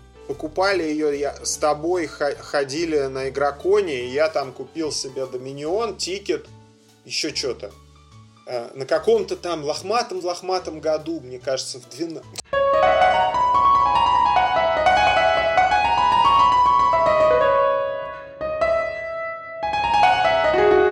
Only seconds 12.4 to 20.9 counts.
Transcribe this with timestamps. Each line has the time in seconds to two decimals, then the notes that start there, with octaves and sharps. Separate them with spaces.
12.53 C#5
12.73 D#5
12.83 F#5
12.87 E5
13.01 F#5
13.14 A#5
13.34 B5
13.54 C#6
13.65 C#6
13.75 B5
13.86 G#5
13.95 A#5
14.06 B5
14.15 A#5
14.25 G#5
14.36 F#5
14.56 E5
14.77 D#5
14.86 F#5
14.97 G#5
15.07 F#5
15.17 E5
15.37 E5
15.57 F#5
15.71 G#5
15.85 A#5
15.98 B5
16.12 A#5
16.25 C#6
16.39 B5
16.52 B5
16.66 C#6
16.79 B5
16.93 E5
17.06 D#5
17.20 D#5
17.31 B4
17.41 C#5
18.41 D#5
18.61 E5
19.63 G#5
19.73 G#5
19.84 A#5
19.94 G#5
20.03 F#5
20.25 E5
20.44 D#5
20.54 F#4
20.58 G#4
20.71 F#4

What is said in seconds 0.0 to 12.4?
покупали ее, я, с тобой ходили на игроконе, и я там купил себе Доминион, тикет, еще что-то. Э, на каком-то там лохматом-лохматом году, мне кажется, в 12...